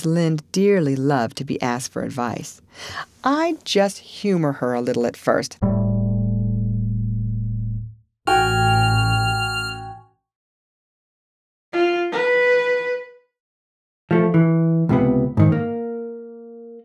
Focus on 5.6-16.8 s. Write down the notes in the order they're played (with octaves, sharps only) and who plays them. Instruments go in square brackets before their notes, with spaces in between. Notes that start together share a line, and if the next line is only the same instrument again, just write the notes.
[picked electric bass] D1 A2 G3 A3
[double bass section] A1 [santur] F#4 G5 G#5 [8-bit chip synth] F6
[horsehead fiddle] F4
B4
[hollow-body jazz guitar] F3 A3
E3
C#2 C3 B3
G#2 D#3
A#3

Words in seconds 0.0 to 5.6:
Lynde dearly loved to be asked for advice. I'd just humor her a little at first.